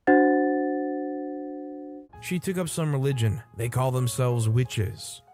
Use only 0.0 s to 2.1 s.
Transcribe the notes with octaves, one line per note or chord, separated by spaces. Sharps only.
D4 F#4 C5 F#5 A6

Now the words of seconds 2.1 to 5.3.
She took up some religion. They call themselves witches.